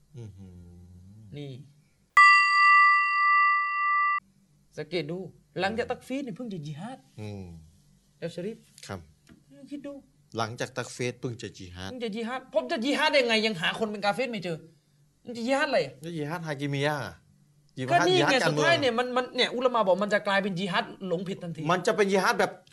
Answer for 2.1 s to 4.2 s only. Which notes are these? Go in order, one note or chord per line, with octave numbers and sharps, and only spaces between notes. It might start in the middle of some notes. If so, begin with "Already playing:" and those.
D6 B6